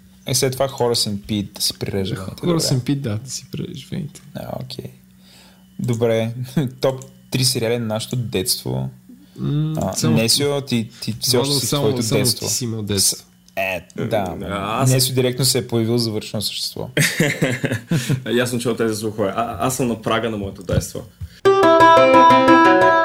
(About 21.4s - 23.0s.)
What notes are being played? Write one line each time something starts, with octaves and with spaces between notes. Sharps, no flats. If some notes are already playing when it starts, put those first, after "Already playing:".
G4
E4
E4
C4
E4
C4
E4
F#3
E4